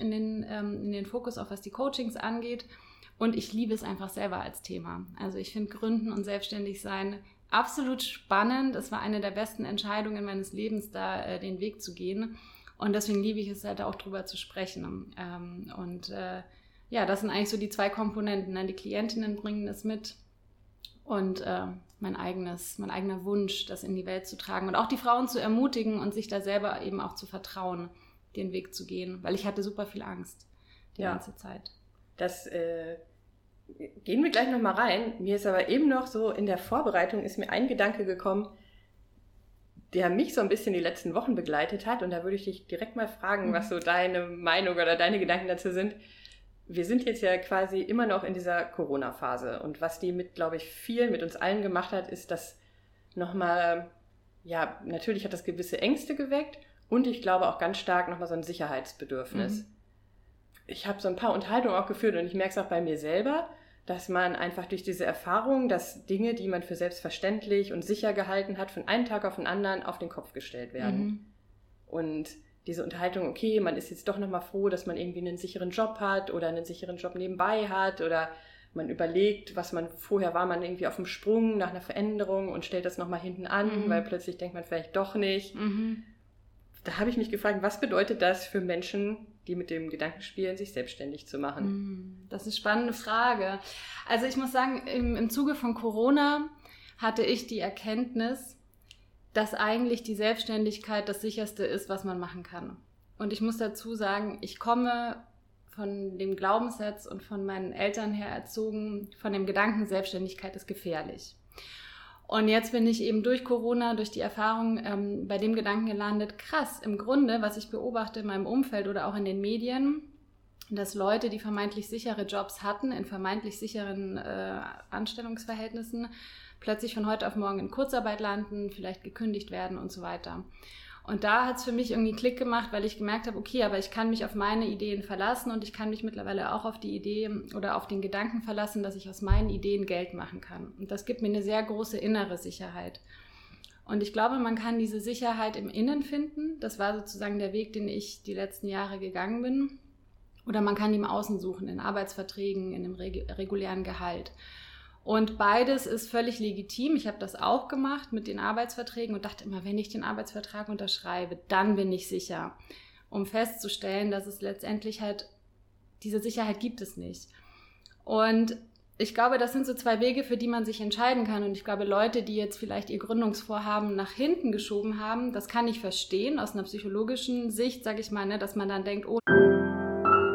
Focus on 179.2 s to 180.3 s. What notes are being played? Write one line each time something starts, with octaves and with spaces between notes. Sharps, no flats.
F2 C3 G3 G6
E6
F6